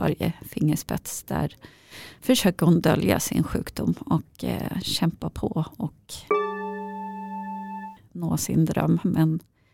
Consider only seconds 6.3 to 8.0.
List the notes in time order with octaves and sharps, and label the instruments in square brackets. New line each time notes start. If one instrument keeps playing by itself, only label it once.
[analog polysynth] G3 A5 [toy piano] G#4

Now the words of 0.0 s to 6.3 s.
varje fingerspets. Där försöker hon dölja sin sjukdom och eh, kämpa på och